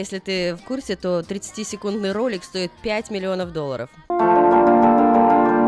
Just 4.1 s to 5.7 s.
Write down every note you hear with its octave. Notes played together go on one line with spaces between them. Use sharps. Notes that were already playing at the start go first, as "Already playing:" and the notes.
Already playing: F4
F3 A3
D3
G3 A#3
D3 F4
G3 A#3 A4
D3 A#4
G3 A#3 A4
D3 F4
G3 A#3 G4